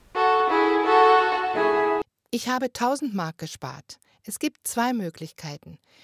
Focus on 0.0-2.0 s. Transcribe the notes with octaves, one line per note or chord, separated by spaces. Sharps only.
F#4 A4
E4 G#4
F#4 A4
E4 G#4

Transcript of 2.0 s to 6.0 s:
ich habe tausend Mark gespart. Es gibt zwei Möglichkeiten.